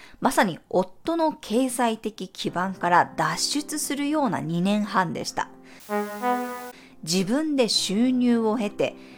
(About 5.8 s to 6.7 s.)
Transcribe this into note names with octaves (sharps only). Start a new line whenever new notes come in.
G#3
B3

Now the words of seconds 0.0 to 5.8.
まさに夫の経済的基盤から脱出するような2年半でした。